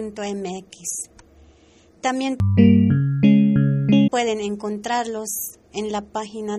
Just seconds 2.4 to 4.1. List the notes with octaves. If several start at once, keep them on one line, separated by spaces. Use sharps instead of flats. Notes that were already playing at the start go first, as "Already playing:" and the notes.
Already playing: G2
G3 A#3
C#3
G#3 C#4
C#3
G#3 C#4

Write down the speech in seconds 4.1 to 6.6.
pueden encontrarlos en la página